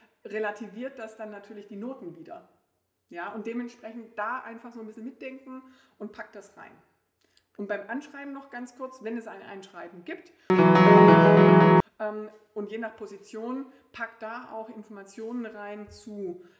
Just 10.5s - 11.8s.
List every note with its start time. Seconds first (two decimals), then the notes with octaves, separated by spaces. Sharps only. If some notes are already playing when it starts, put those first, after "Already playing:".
Already playing: F#3
10.58 E3
10.75 F#3
10.86 G#3
10.97 F#3
11.08 E3
11.25 G#3
11.37 F#3
11.48 E3
11.60 F#3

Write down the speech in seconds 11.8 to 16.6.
ähm, und je nach Position, packt da auch Informationen rein zu,